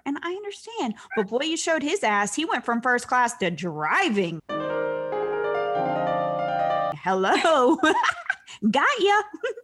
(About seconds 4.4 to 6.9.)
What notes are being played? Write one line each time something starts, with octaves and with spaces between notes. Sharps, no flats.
D#3 G#3 D#4 D5
C5
A#4
G#4
G#4
A#4
D5
F5
D3 F3 C4 D#4 G5
F5
D#5
D5
F5
G5
D#5
D5